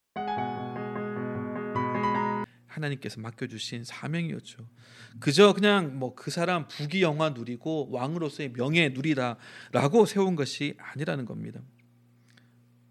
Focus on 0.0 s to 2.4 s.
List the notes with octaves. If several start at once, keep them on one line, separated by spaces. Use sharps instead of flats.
G#3 F#5
G#5
B2 F#5
B2
G#3
G#3
B2
B2
G#3
B2 B5
G#3
B5
G#3 A#5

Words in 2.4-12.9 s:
하나님께서 맡겨주신 사명이었죠. 그저 그냥 뭐 그 사람 부귀 영화 누리고 왕으로서의 명예 누리다라고 세운 것이 아니라는 겁니다.